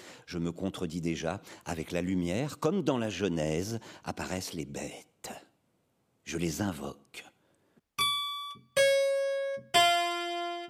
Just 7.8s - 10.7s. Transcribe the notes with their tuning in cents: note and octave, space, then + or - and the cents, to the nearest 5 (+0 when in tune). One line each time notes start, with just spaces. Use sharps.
D6 -35
C#5 -15
F4 -15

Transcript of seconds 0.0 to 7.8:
Je me contredis déjà. Avec la lumière, comme dans la Genèse, apparaissent les bêtes. Je les invoque